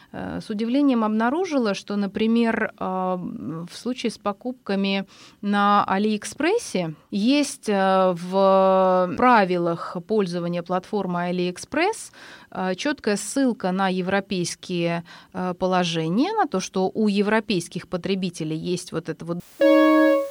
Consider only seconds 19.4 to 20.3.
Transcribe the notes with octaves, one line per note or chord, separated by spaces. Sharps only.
D#4 C#5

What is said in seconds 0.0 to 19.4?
Э, с удивлением обнаружила, что, например, э, в случае с покупками на Алиэкспрессе есть в правилах пользования платформы Алиэкспресс Э, ссылка на европейские э, положения, на то, что у европейских потребителей есть вот это вот